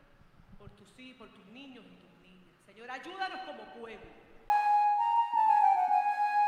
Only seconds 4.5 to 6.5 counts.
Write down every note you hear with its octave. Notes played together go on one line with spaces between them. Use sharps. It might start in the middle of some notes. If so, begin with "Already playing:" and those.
Already playing: G#5
A#5
A#5
A5
G#5
G5
F#5
G#5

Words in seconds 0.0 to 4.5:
por tus hijos, por tus niños y tus niñas, Señor, ayúdanos como pueblo